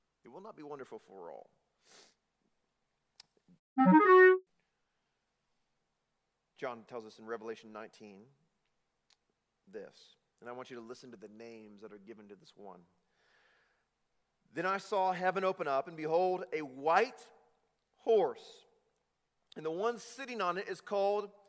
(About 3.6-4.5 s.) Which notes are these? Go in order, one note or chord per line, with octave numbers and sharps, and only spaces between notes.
C4
F#3
D#4
G#4
F#4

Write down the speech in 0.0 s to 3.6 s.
It will not be wonderful for all.